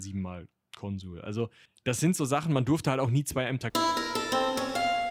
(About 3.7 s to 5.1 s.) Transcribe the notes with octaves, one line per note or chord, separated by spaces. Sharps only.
E4
A#4
A4
C4
C#4
F5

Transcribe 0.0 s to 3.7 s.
siebenmal Konsul. Also das sind so Sachen, man durfte halt auch nie zwei Ämter